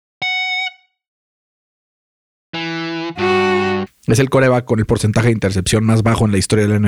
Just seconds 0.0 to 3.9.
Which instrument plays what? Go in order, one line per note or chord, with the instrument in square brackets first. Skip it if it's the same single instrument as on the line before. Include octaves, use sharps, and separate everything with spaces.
[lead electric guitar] F#5
E3
[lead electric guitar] G2 [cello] F#4